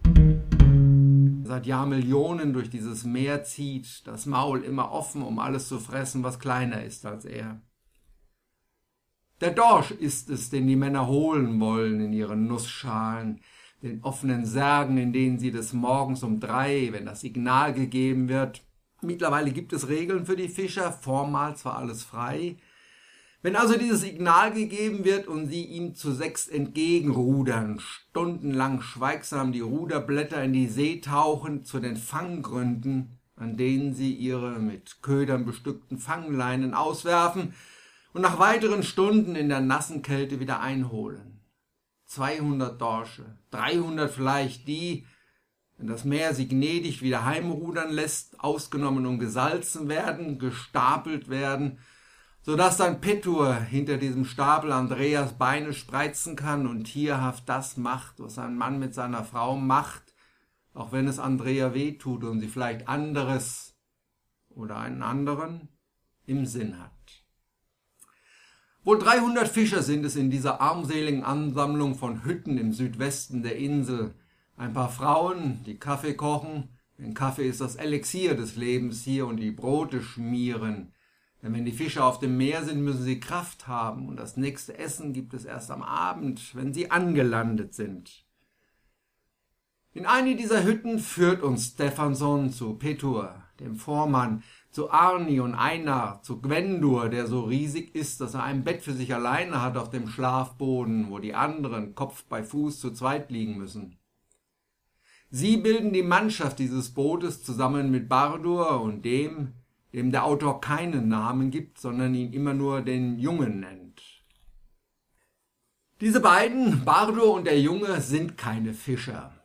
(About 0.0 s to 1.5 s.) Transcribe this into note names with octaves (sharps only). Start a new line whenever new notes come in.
E3
D#3
D#3
C#3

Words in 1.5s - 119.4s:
seit Jahrmillionen durch dieses Meer zieht, das Maul immer offen, um alles zu fressen, was kleiner ist als er. Der Dorsch ist es, den die Männer holen wollen in ihren Nussschalen, den offenen Särgen, in denen sie des Morgens um drei, wenn das Signal gegeben wird, Mittlerweile gibt es Regeln für die Fischer, formal zwar alles frei, wenn also dieses Signal gegeben wird und sie ihm zu sechs entgegenrudern, stundenlang schweigsam die Ruderblätter in die See tauchen zu den Fanggründen, an denen sie ihre mit Ködern bestückten Fangleinen auswerfen und nach weiteren Stunden in der nassen Kälte wieder einholen. 200 Dorsche, 300 vielleicht die, wenn das Meer sie gnädig wieder heimrudern lässt, ausgenommen und gesalzen werden, gestapelt werden so dass dann Petur hinter diesem Stapel Andreas Beine spreizen kann und tierhaft das macht, was ein Mann mit seiner Frau macht, auch wenn es Andrea wehtut und sie vielleicht anderes oder einen anderen im Sinn hat. Wohl 300 Fischer sind es in dieser armseligen Ansammlung von Hütten im Südwesten der Insel, ein paar Frauen, die Kaffee kochen, denn Kaffee ist das Elixier des Lebens hier und die Brote schmieren, denn wenn die Fische auf dem Meer sind, müssen sie Kraft haben und das nächste Essen gibt es erst am Abend, wenn sie angelandet sind. In eine dieser Hütten führt uns Stephanson zu Petur, dem Vormann, zu Arni und Einar, zu Gwendur, der so riesig ist, dass er ein Bett für sich alleine hat auf dem Schlafboden, wo die anderen Kopf bei Fuß zu zweit liegen müssen. Sie bilden die Mannschaft dieses Bootes zusammen mit Bardur und dem, dem der Autor keinen Namen gibt, sondern ihn immer nur den Jungen nennt. Diese beiden, Bardo und der Junge, sind keine Fischer.